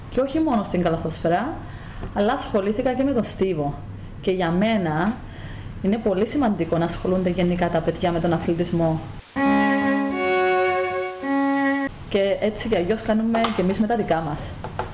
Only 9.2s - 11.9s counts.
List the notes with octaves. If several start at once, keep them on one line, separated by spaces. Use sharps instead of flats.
G#3 C#4
F#4 C#5
C#4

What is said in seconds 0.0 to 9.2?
Και όχι μόνο στην καλαθόσφαιρα, αλλά ασχολήθηκα και με τον στίβο. Και για μένα είναι πολύ σημαντικό να ασχολούνται γενικά τα παιδιά με τον αθλητισμό.